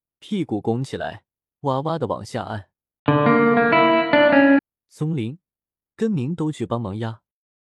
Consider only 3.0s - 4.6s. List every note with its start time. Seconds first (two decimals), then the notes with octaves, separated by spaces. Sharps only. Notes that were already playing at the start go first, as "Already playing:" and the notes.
3.08 D3
3.26 A#3
3.57 A#3
3.72 E4
4.13 D4
4.32 C#4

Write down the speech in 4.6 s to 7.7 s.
松林、根明都去帮忙压，